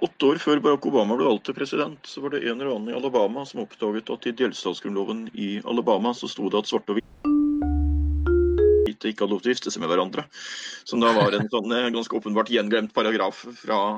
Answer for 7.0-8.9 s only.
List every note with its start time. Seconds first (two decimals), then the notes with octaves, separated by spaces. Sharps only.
7.25 D4
7.62 D2
8.27 F4
8.58 G#4